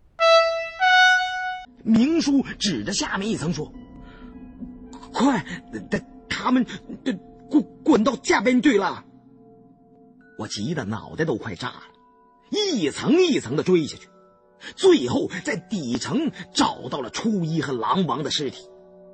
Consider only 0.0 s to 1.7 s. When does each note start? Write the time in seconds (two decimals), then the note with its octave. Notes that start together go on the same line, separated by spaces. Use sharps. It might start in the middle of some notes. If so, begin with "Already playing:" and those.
0.20 E5
0.82 F#5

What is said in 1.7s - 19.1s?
明叔指着下面一层说：“快，他他们滚滚到下边去了。”我急得脑袋都快炸了，一层一层的追下去，最后在底层找到了初一和狼王的尸体。